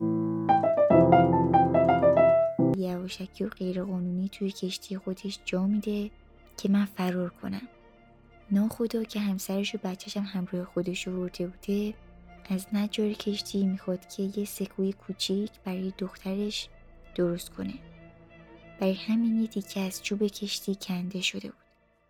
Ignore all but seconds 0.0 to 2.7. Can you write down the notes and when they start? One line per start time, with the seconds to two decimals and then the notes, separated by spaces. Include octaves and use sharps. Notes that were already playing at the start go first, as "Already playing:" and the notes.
Already playing: A2 E3
0.49 G5
0.63 E5
0.77 D5
0.90 F2 C3 E3 E5
1.12 F5
1.32 A5
1.54 G5
1.74 E5
1.89 F5
2.02 D5
2.17 E5
2.59 C3 E3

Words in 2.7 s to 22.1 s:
یواشکی و غیرقانونی توی کشتی خودش جا میده که من فرار کنم. ناخدا که همسرش و بچهشم همراه خودش ورده بوده از نجار کشتی می‌خواد که یه سکوی کوچیک برای دخترش درست کنه. برای همین یه تیکه از چوب کشتی کنده شده بود.